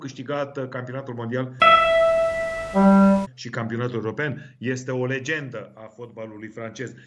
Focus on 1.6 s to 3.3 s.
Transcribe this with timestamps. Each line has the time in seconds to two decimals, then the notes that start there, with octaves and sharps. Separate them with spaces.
1.62 E5
2.75 G3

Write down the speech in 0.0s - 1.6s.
câștigat campionatul mondial